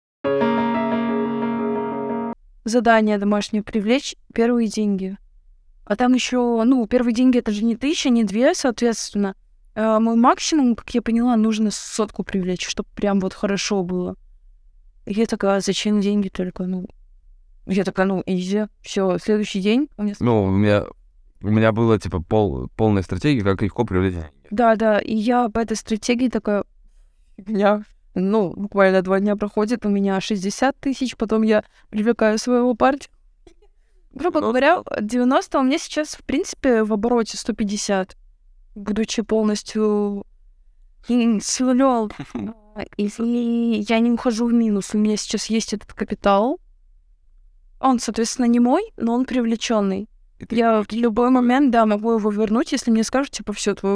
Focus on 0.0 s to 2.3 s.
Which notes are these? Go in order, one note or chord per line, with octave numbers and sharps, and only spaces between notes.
C#3 C#5
A#3
A#3
C#3 E5
A#3
C#3
C#3
A#3
C#3
A#3
C#3
A#3